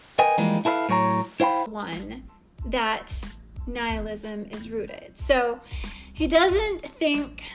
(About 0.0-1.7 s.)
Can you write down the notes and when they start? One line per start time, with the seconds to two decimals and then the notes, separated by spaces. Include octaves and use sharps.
0.19 A#4 B4 D#5 G5 G#5
0.38 E3 F3 G3 G#3 A#3 D#4
0.65 E4 A4 B4 E5 F5
0.89 A2 F#3 C#5 G5 A#5
1.40 E4 C5 F5 G5 B5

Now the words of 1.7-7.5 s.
one that nihilism is rooted. So he doesn't think